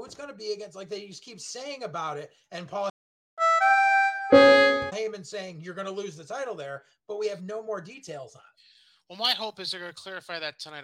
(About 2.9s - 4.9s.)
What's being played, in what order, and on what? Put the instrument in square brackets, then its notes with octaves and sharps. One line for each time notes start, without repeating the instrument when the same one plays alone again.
[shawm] E5
G5
[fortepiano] C#4 [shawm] G#4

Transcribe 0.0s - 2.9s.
it's going to be against. Like they just keep saying about it, and Paul